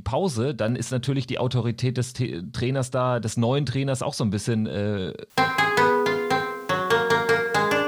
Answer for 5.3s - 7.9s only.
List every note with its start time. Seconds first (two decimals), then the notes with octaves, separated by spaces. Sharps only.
5.38 C4
5.58 G#4
5.77 B3
6.06 F4
6.30 C4
6.69 F#3
6.90 A#3
7.10 A#3
7.29 A#3
7.54 G#3
7.71 D4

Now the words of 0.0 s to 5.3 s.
Pause, dann ist natürlich die Autorität des Trainers da, des neuen Trainers auch so ein bisschen äh,